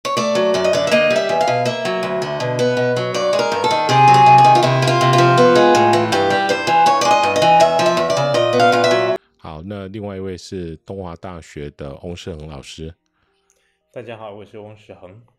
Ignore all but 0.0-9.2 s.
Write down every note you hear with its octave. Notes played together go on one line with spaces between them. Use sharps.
C#5
A3 D5
F#3
F#2 D5
D#5
D3 D5
E5
A#3 D#5
G3
E5
E2
F5
B2
A#3 E5
F#3
D2
D3
B2
B3
B2
F#3
G2 D5
G#3
A#4
G2
A4
D#3
C3 G#4
F#3
G#4
C3
G#4
D#3
F4
C3 E4
A#3
F4
C3
F4
F3
B3
G#3
A2
E3
G2 G4
G3
G2 C5
E3
G2 C#5
G#3 D5
D#5
G2
D#5
E3
E2 E5
F3
E5
E2
D5
C#3
A#2 D#5
B3
F5
A#2 F5
E5
F#3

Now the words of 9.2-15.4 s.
好，那另外一位是东华大学的翁世恒老师。大家好，我是翁世恒。